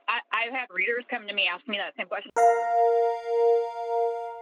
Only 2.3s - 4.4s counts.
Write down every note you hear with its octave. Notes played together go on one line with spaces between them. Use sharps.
A#4 F5 A#5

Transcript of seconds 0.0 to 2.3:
I, I've had readers come to me ask me that same question.